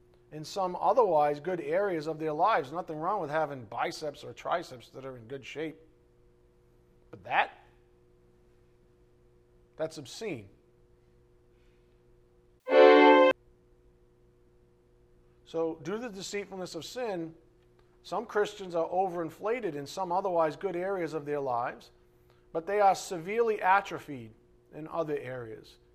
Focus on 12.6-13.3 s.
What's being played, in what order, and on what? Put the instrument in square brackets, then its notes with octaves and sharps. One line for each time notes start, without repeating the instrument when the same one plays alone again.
[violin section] D4 F#4 A4 C5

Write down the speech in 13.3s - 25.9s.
So, due to the deceitfulness of sin, some Christians are overinflated in some otherwise good areas of their lives, but they are severely atrophied in other areas,